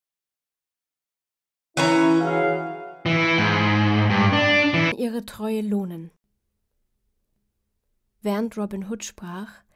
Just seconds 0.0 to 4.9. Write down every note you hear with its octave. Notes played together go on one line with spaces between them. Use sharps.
E3 C#4 E4 A#5
F#3 G#4 F5
E3
G#2
G2
D4
E3